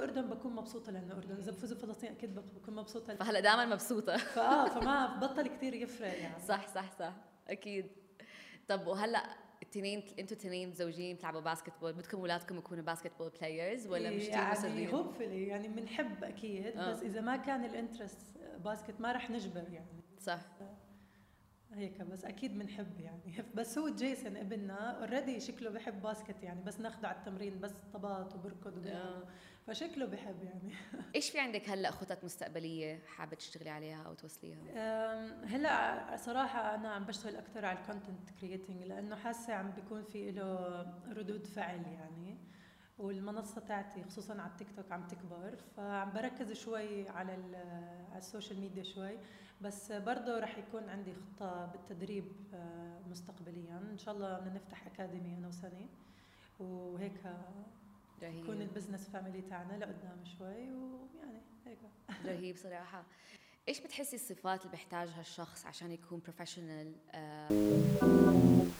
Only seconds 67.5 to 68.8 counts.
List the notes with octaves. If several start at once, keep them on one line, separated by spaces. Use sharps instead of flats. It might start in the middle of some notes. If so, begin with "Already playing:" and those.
Already playing: G#2
C#3 E3 G3
F2 G3 B3 E4 G4 B4
B2 F#3 B3